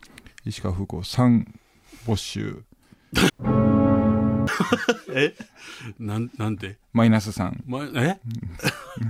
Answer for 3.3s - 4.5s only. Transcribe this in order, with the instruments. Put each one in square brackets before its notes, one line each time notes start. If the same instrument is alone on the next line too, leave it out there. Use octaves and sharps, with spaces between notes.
[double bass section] F1 G#2 A3 C#4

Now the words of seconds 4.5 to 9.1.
え？なん、なんてマイナス3。ま、え？